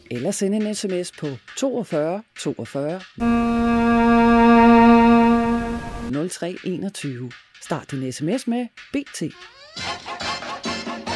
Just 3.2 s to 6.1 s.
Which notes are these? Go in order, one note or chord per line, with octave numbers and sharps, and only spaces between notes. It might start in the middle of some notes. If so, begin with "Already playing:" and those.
Already playing: A#3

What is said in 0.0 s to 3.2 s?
eller sende en sms på 42 42